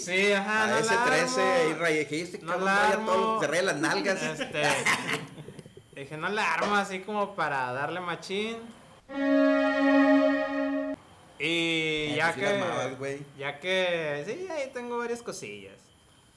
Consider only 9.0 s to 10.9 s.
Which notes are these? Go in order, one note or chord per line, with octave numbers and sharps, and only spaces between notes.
C#4 D#5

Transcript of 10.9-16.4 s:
Y eh, ya que. ya que. Sí, ahí tengo varias cosillas.